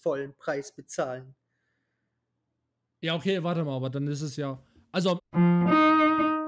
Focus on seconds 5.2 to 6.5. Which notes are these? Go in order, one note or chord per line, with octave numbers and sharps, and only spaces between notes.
F3
D#4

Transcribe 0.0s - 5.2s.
vollen Preis bezahlen. Ja, okay, warte mal, aber dann ist es ja also am